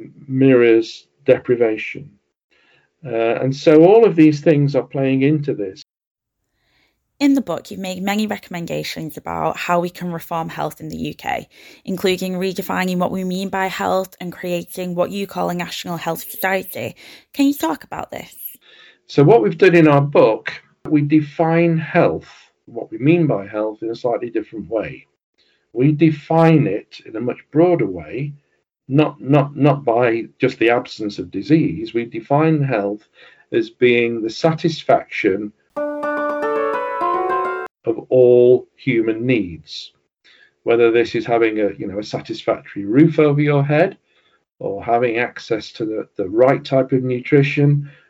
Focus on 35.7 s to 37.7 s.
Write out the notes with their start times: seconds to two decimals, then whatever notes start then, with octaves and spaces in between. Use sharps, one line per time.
35.76 D4
36.03 D4
36.17 D6
36.29 D6
36.42 A4
36.56 C#5
36.73 B4
37.01 F4
37.14 F#4
37.29 C5
37.45 F5